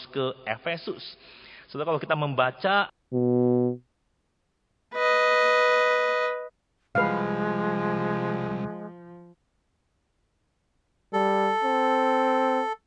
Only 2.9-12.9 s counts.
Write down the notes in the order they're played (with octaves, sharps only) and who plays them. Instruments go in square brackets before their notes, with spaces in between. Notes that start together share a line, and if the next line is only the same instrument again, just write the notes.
[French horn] B2
[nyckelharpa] B4 D#5
[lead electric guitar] C2 G3 [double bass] F3 [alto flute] G#3 [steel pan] B4 F5
[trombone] G3 [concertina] A4
[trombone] C4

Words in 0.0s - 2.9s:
ke Efesus. Saudara kalau kita membaca